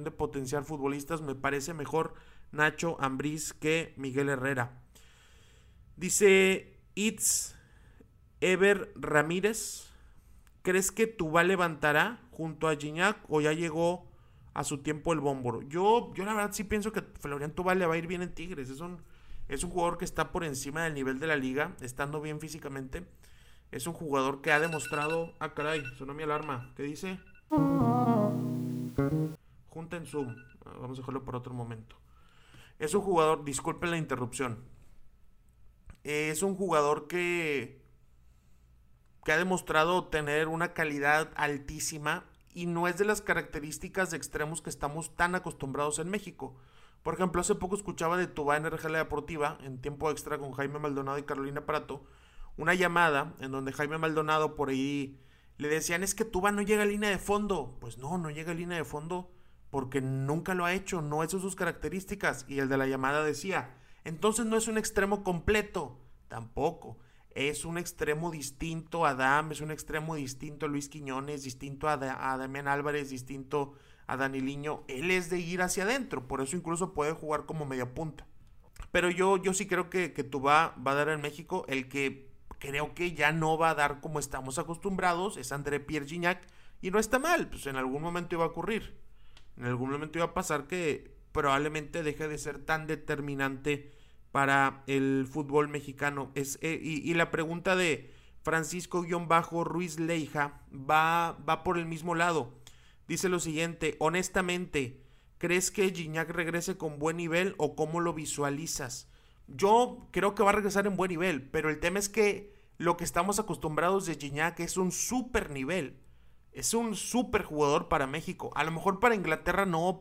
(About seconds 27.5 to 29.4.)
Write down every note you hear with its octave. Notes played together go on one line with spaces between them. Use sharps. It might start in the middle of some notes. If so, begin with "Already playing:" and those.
D#4
D#3 C#4
E3
B2 D#3 A#3
B3
A#3
G#3
C#3
D#3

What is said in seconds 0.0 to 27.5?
de potenciar futbolistas, me parece mejor Nacho Ambriz que Miguel Herrera. Dice Itz Ever Ramírez, ¿crees que Tuba levantará junto a Gignac o ya llegó a su tiempo el bómboro? Yo, yo la verdad sí pienso que Florian Tuba le va a ir bien en Tigres. Es un, es un jugador que está por encima del nivel de la liga, estando bien físicamente. Es un jugador que ha demostrado. Ah, caray, sonó mi alarma. ¿Qué dice?